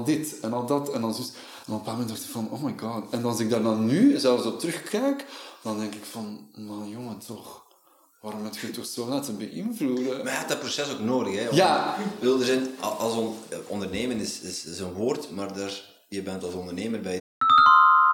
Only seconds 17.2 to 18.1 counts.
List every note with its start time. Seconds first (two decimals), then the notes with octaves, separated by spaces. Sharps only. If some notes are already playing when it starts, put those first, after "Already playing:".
17.41 E6
17.50 D#6
17.58 F6
17.66 C6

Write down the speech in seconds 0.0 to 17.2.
dit, en al dat, en al zo. En op een moment dacht ik van, oh my god. En als ik daar dan nu zelfs op terugkijk, dan denk ik van, maar jongen, toch. Waarom heb je het toch zo laten beïnvloeden? Maar je hebt dat proces ook nodig, hè? Ja. Wil, er zijn, als on, ondernemen is, is, is een woord, maar daar, je bent als ondernemer bij